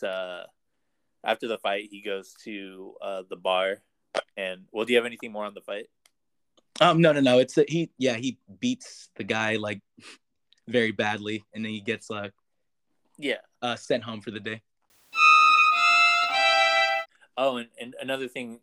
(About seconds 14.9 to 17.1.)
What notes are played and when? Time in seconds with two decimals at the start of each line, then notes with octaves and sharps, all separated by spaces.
15.15 D#6 E6
15.74 F5 E6
16.31 E5 G5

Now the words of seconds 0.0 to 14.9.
uh after the fight he goes to uh the bar and well do you have anything more on the fight Um, no, no, no. It's a, he. Yeah, he beats the guy like very badly, and then he gets uh, yeah uh sent home for the day.